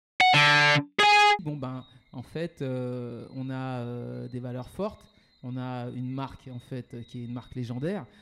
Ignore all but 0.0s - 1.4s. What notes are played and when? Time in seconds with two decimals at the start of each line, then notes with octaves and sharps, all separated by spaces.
0.21 F#5
0.34 D3
0.99 G#4 G#5